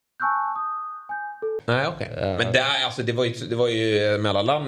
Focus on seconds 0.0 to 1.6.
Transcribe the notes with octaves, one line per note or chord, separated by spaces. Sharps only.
G#5 A5 C#6 E6 F#6 G6
D#6
G#5 G6
A4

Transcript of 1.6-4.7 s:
Nej, okej. Men där, alltså, det var ju, det var ju mellanland.